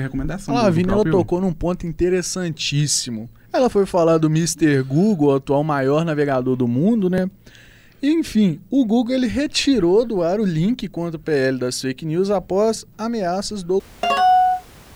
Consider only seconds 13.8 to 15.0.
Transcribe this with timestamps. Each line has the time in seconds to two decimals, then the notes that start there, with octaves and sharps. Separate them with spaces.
14.03 F5
14.10 C#5
14.17 F#5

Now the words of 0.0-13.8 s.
recomendação. A do Lavínia ela próprio- tocou num ponto interessantíssimo. Ela foi falar do Mr. Google, o atual maior navegador do mundo, né? Enfim, o Google ele retirou do ar o link contra o PL das fake news após ameaças do